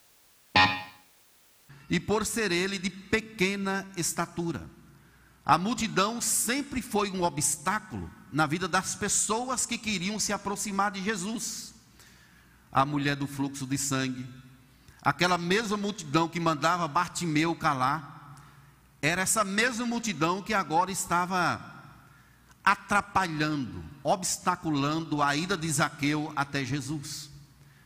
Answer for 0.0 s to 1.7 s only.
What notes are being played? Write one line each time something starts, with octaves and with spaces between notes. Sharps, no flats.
F#2